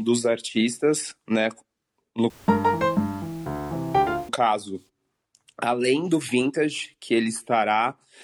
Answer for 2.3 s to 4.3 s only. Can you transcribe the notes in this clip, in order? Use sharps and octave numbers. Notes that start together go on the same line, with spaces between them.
G2 A#4 A#5
A#4 A#5
E3
C5 C6
G2
E3
D2
C3 E3
D2 G4 G5
F4 F5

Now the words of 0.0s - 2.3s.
dos artistas, né? No